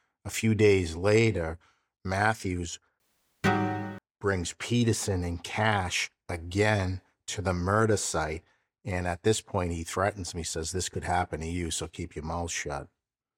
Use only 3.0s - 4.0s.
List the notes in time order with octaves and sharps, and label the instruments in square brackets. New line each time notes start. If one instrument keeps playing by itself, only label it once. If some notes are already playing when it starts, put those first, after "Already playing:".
[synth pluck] G#2 G3 D#4 [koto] F#3 F#4 G4